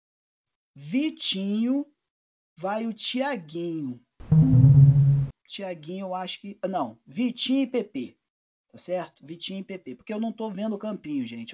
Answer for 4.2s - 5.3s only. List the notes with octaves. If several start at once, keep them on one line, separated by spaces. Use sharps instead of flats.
D#3
C4
B2
C#3
C#3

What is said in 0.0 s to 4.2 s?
Vitinho, vai o Tiaguinho.